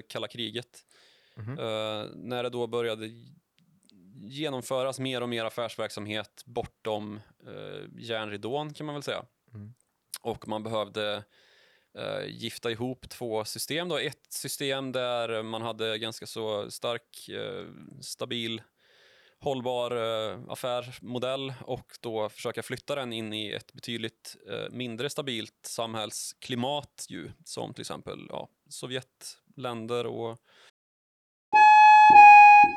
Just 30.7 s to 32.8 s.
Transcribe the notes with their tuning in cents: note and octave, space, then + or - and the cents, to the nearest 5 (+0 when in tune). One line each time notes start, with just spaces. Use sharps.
G#5 +40
G#5 -5